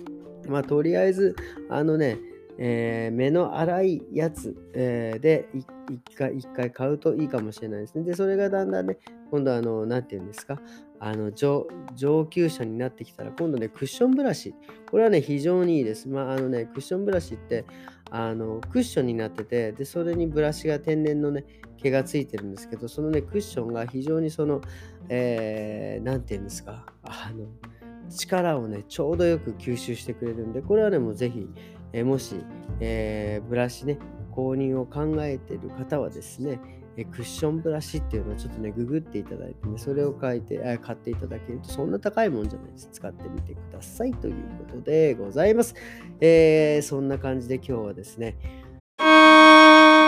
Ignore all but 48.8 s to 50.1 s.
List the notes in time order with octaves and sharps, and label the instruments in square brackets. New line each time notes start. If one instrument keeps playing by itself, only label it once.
[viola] D#4 C#6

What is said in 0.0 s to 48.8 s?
まあ、とりあえず、あのね、えー、目の粗いやつ、えー、で一回一回買うといいかもしれないですね。で、それがだんだんね、今度あの、なんて言うんですか、あの上級者になってきたら、今度ね、クッションブラシ。これはね、非常にいいです。まあ、あのね、クッションブラシって、あの、クッションになってて、で、それにブラシが天然のね、毛がついてるんですけど、そのね、クッションが非常にその、えー、なんて言うんですか、あの、力をね、ちょうどよく吸収してくれるんで、これはね、もうぜひ、えもし、えー、ブラシね、購入を考えている方はですね、えクッションブラシっていうのをちょっとね、ググっていただいてね、それを書いて、え買っていただけると、そんな高いもんじゃないです。使ってみてくださいということでございます。えー、そんな感じで今日はですね、